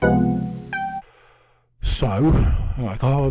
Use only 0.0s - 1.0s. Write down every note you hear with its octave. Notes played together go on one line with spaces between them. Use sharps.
C#2 C3 F3 G#3 B3 F#5
G5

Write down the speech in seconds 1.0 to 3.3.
So, I'm like, oh,